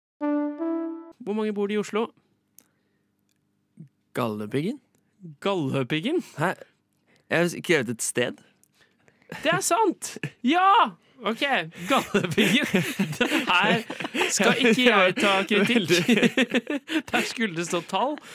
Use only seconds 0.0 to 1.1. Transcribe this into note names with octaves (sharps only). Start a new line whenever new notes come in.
D4
E4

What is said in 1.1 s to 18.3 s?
Hvor mange bor det i Oslo? Galdhøpiggen? Galdhøpiggen? Hæ? Jeg har skrevet et sted. Det er sant! Ja! OK, Galdhøpiggen. Her skal ikke jeg ta kritikk. Der skulle det stå tall.